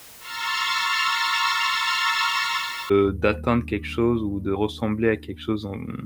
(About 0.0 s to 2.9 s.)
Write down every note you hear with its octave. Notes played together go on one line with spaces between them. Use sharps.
A#5 C6 C#6 E6 F6 A6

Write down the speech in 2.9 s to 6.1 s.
d'atteindre quelque chose ou de ressembler à quelque chose, on,